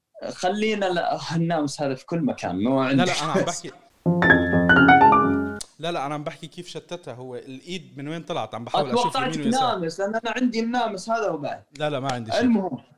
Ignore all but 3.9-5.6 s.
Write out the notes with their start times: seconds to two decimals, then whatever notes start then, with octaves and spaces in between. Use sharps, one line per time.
4.06 F3
4.22 A6
4.29 F2 G#6
4.53 F2
4.69 F#6
4.76 C#3 F6
4.88 F#5
5.01 G#3 A5
5.12 D6
5.24 F#2